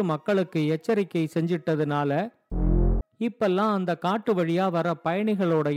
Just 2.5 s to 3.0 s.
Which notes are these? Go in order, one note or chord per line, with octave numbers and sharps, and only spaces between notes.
F1